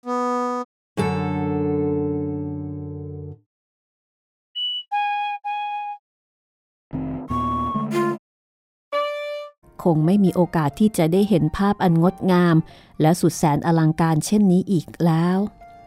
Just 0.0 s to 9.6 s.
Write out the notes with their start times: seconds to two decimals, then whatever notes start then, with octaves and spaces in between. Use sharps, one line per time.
0.06 B3
0.97 F#2 D3 A4
4.56 F#7
4.92 G#5
5.44 G#5
6.93 F1 D#3 C4
7.30 D#2 A#2 B3 C#6
7.74 D3 G#3 A3
7.92 F4
8.92 D5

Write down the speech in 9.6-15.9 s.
คงไม่มีโอกาสที่จะได้เห็นภาพอันงดงามและสุดแสนอลังการเช่นนี้อีกแล้ว